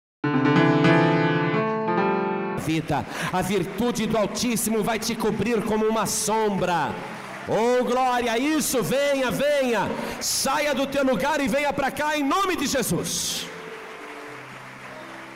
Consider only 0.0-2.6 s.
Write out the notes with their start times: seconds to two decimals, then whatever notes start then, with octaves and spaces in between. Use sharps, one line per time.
0.24 D3
0.34 C3
0.45 D3
0.56 E3
0.84 E3
0.89 F3
1.54 A3
1.88 F3
1.97 G3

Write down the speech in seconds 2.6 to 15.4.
vida. A virtude do Altíssimo vai te cobrir como uma sombra. Oh glória, isso, venha, venha, saia do teu lugar e venha para cá em nome de Jesus.